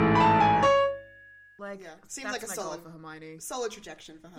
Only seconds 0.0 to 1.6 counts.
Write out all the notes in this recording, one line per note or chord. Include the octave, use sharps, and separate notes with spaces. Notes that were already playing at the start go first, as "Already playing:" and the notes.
Already playing: A1 G#2 E3 A3
B5
A5
G#5
C#5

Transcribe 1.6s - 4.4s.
Like, Yeah, seems like a solid- for Hermione. Solid trajectory for her.